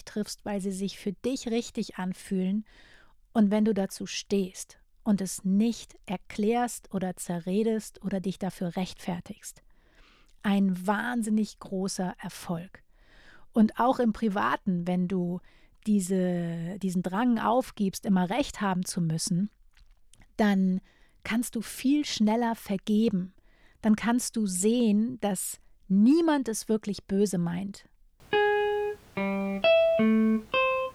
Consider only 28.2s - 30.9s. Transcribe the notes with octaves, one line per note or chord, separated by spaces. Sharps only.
G#4
G3
E5
A3
C5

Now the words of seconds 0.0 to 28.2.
triffst, weil sie sich für dich richtig anfühlen und wenn du dazu stehst und es nicht erklärst oder zerredest oder dich dafür rechtfertigst. Ein wahnsinnig großer Erfolg. Und auch im Privaten, wenn du diese, diesen Drang aufgibst, immer recht haben zu müssen, dann kannst du viel schneller vergeben dann kannst du sehen, dass niemand es wirklich böse meint.